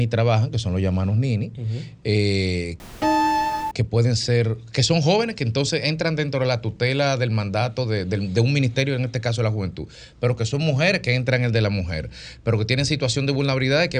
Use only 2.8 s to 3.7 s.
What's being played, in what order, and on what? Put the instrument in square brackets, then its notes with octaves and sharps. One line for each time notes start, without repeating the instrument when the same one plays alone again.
[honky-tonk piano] D#4 [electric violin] A5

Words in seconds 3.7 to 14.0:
que pueden ser, que son jóvenes que entonces entran dentro de la tutela del mandato de, un ministerio, en este caso de la juventud, pero que son mujeres que entran en el de la mujer, pero que tienen situación de vulnerabilidad y que